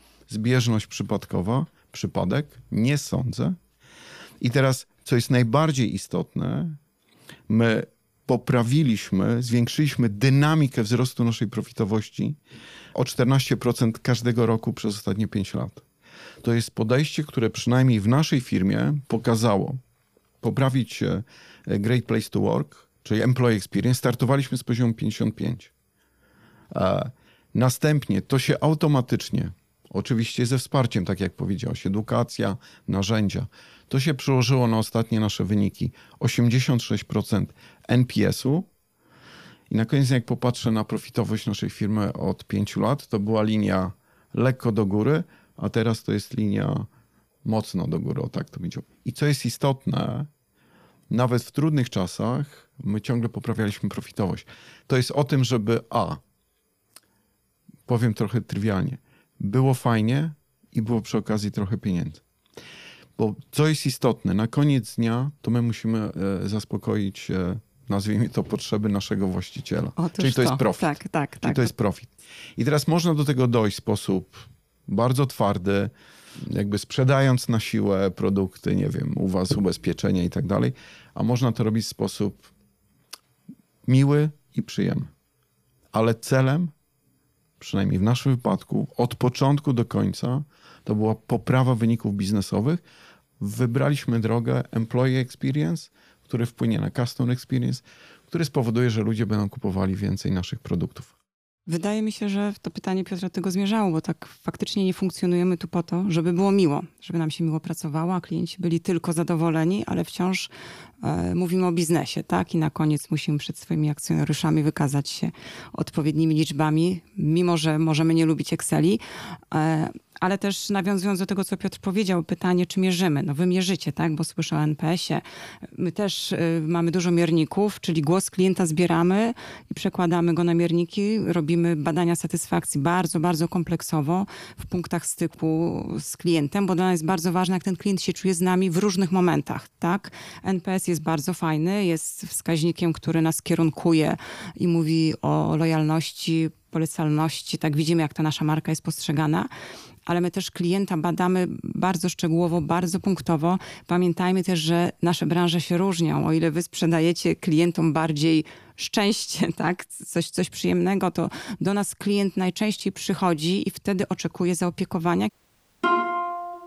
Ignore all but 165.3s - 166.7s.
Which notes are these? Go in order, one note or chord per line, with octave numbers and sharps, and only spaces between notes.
F4